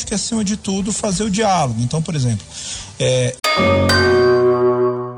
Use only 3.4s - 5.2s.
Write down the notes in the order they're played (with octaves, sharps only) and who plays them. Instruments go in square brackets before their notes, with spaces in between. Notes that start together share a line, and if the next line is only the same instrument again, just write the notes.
[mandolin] D#4
[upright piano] F#1 C#5 D6
[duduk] B2 [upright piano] C6 [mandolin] G6